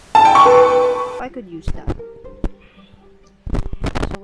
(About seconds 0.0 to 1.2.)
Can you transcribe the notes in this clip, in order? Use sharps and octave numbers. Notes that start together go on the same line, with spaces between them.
A5
G5
C#6
B4